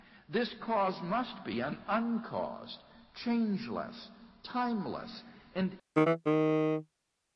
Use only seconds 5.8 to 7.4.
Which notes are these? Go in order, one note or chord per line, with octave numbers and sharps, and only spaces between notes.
D#3
E3
D#3